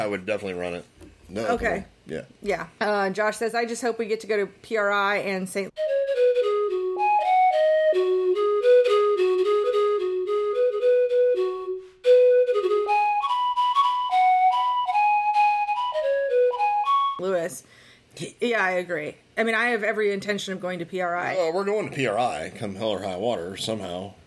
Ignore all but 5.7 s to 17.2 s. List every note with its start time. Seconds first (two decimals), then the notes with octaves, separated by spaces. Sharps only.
5.77 D#5
5.88 C#5
6.07 C#5
6.15 B4
6.35 B4
6.43 G#4
6.70 F#4
6.98 G#5
7.20 D#5
7.24 F#5
7.52 D#5
7.94 F#4
8.35 G#4
8.62 B4
8.84 B4
8.89 G#4
9.17 F#4
9.38 F#4
9.44 G#4
9.65 B4
9.72 G#4
9.99 F#4
10.26 G#4
10.54 B4
10.72 G#4
10.81 B4
11.09 B4
11.36 F#4
12.05 B4
12.47 B4
12.53 G#4
12.62 F#4
12.69 G#4
12.87 G#5
13.22 C#6
13.29 B5
13.56 B5
13.74 C#6
13.83 B5
14.11 F#5
14.52 B5
14.87 F#5
14.93 G#5
15.34 G#5
15.67 G#5
15.76 B5
15.93 D#5
16.03 C#5
16.30 B4
16.52 B5
16.58 G#5
16.85 C#6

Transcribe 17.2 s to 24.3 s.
Louis. Yeah, I agree. I mean, I have every intention of going to PRI. Well, we're going to PRI, come hell or high water, somehow.